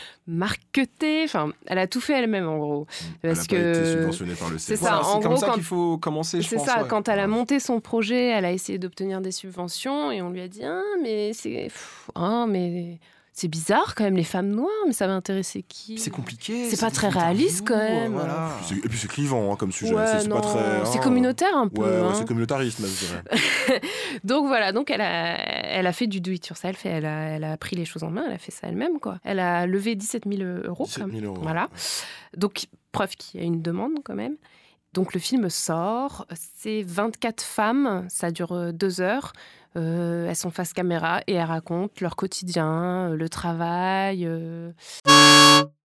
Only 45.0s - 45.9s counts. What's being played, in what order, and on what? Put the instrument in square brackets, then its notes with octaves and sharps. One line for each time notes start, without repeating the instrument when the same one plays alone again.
[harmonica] D3 C#5